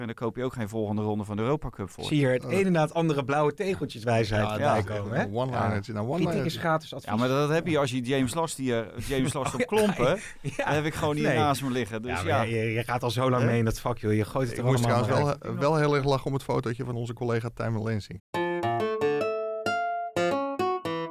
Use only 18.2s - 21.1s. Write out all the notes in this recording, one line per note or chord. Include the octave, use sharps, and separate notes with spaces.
F3
A#2
A3
D3
E5
F5
F3
C#4
F#4
E3